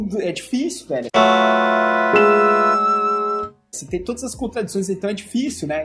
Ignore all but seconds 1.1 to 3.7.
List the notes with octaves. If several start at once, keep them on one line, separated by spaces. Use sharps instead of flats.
F#3 A3 F4 B4 E5
G#3 E6 E7